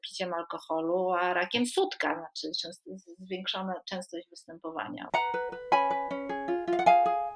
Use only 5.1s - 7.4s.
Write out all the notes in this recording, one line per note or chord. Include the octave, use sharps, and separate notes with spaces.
B4 F#5 A#5
B4
B4
C#4 G#5 B5
B4
C#4
G#4
F4
F4
F5
F#5
G#4 F5 G#5
G#4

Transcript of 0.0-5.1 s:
piciem alkoholu a rakiem sutka, znaczy zwiększona częstość występowania